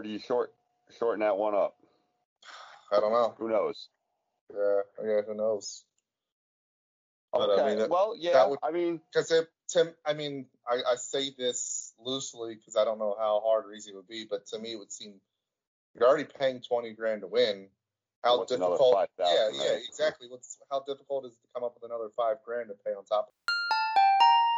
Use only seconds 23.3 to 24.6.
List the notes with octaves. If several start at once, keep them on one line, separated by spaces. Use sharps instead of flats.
F6
A5
G5
A#5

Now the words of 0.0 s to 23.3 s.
do you short shorten that one up? I don't know. Who knows? Yeah, yeah, who knows? But, I Okay. mean, that- well, yeah. that would- I mean, Because Tim, I mean, I, I say this loosely because I don't know how hard or easy it would be, but to me, it would seem you're already paying twenty grand to win. How difficult? 5,000, Yeah, yeah, right? exactly. What's how difficult is it to come up with another five grand to pay on top